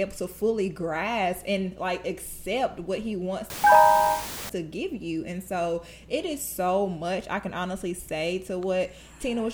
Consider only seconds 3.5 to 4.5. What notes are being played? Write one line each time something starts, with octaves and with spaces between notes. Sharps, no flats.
D#5 G#5 A#5 B5 G6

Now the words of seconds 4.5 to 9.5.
to give you and so it is so much i can honestly say to what tina was